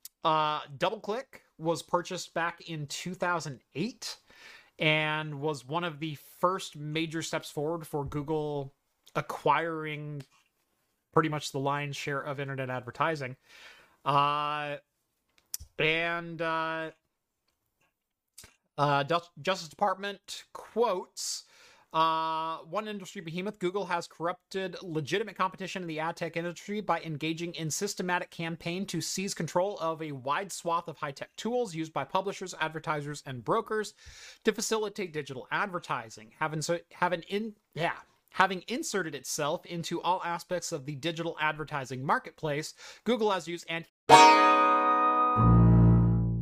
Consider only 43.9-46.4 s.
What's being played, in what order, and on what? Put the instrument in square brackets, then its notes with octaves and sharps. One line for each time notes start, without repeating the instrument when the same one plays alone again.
[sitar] G#3 D#4 C#5 [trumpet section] B3 D#6 [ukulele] A#4 F#5 A#5
[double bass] A#1